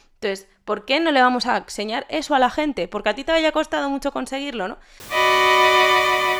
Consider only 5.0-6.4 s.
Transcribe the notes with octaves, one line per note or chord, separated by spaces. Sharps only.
F#4 D5 D#5 B5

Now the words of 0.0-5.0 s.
Entonces, ¿por qué no le vamos a enseñar eso a la gente? Porque a ti te haya costado mucho conseguirlo, ¿no?